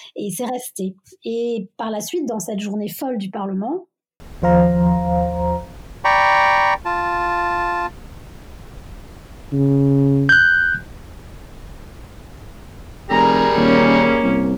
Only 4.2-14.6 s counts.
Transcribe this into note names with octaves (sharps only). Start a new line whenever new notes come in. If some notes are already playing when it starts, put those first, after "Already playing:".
D#2 F3 C5 F5 A#5
D5 G5 A#5 B5 C#6
F4 A5
C#3
F#6 G6
F1 G3 G#4 A#4 A#5
D#1 A#3 C#4
C2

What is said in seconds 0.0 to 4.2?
et c'est resté. Et par la suite, dans cette journée folle du Parlement,